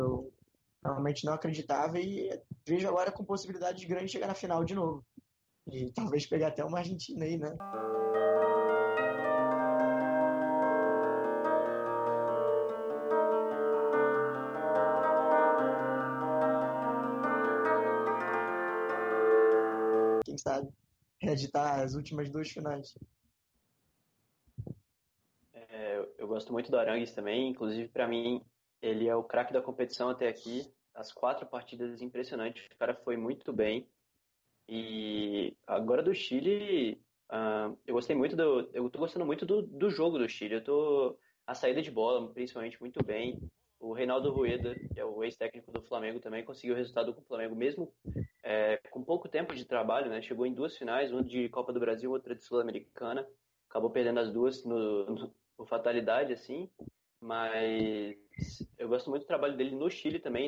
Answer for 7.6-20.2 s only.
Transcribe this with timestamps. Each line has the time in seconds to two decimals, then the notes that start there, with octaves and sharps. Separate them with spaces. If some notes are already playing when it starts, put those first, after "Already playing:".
Already playing: G3
7.73 A2
7.94 G3
8.14 A2 D#5
8.35 A#3
8.42 D#5
8.55 A2
8.69 F5
8.76 A2
8.97 C3 D#5
9.18 D#3
9.24 D5
9.38 C3
9.51 C5
9.59 D#3
9.79 C3 C5
10.00 D#3
10.21 D#3
10.41 D#3
10.62 A3 C5
10.83 A#2
11.03 A#2
11.24 A#2
11.44 A#2 D#4
11.66 A#2
11.86 A#2
12.06 A#2
12.28 A3
12.48 A3
12.69 A3
12.90 D3
13.10 A3 D#4
13.32 A3
13.51 D3
13.72 A3
13.93 C3 D4
14.14 C3
14.34 C3
14.54 D#3
14.75 C3 C4
14.96 C3
15.03 D#4
15.17 D#3
15.31 D4
15.38 A#3
15.58 C3 C4
15.79 C3
16.00 C3
16.21 D#3
16.41 A#3 C4
16.61 C3
16.82 A#3
17.03 A#3
17.23 A3 D4
17.44 A#2
17.65 A#2 D#4
17.86 F3
18.06 A3 G4
18.20 F4
18.28 A3
18.33 G4
18.47 F3
18.68 A3
18.89 A2 F4
19.10 A2
19.31 A2
19.52 A2
19.72 A3
19.93 A2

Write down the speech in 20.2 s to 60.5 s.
Quem sabe? Reeditar as últimas duas finais. É, eu gosto muito do Arangues também, inclusive para mim ele é o craque da competição até aqui. As quatro partidas impressionantes, o cara foi muito bem. E agora do Chile, uh, eu gostei muito do. Eu tô gostando muito do, do jogo do Chile. Eu tô. A saída de bola, principalmente, muito bem. O Reinaldo Rueda, que é o ex-técnico do Flamengo, também conseguiu resultado com o Flamengo, mesmo é, com pouco tempo de trabalho, né? Chegou em duas finais, uma de Copa do Brasil, outra de Sul-Americana. Acabou perdendo as duas no, no, por fatalidade, assim. Mas eu gosto muito do trabalho dele no Chile também.